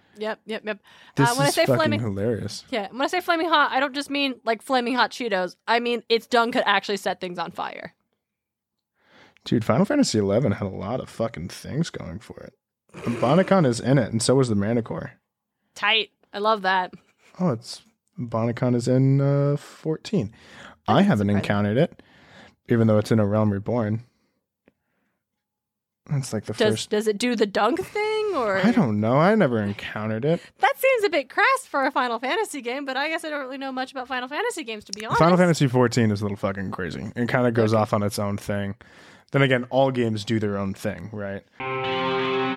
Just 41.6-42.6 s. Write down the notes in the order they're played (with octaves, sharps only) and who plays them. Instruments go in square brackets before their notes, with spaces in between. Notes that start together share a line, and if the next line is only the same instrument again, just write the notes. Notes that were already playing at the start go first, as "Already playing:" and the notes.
Already playing: [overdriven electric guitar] C3
[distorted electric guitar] F3
F#3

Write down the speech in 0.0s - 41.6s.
Yep, yep, yep. This uh, when I is say fucking flaming, hilarious. Yeah, when I say flaming hot, I don't just mean like flaming hot Cheetos. I mean its dung could actually set things on fire. Dude, Final Fantasy XI had a lot of fucking things going for it. Bonnacon is in it, and so is the Manticore. Tight. I love that. Oh, it's Bonnacon is in uh, 14. I haven't surprising. encountered it, even though it's in a realm reborn. It's like the Does first. does it do the dung thing or I don't know. I never encountered it. That seems a bit crass for a Final Fantasy game, but I guess I don't really know much about Final Fantasy games to be honest. Final Fantasy 14 is a little fucking crazy. It kind of goes off on its own thing. Then again, all games do their own thing, right?